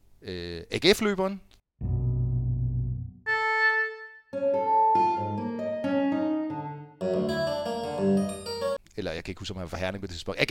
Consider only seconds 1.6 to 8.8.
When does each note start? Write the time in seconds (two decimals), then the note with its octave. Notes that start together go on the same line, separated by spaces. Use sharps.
1.81 A#1 F#2 B2
3.27 A4
4.33 C#4
4.54 A4
4.95 F4
5.17 G#2
5.38 A#3
5.59 D#5
5.84 C#4
6.12 D#4
6.50 D3
7.01 F#2
7.14 D2
7.29 E4
7.47 D4
7.66 A#3
7.84 D3
7.98 G2
8.17 D#5
8.29 D#6
8.46 A#4
8.62 C#4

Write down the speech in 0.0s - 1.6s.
øh, AGF-løberen,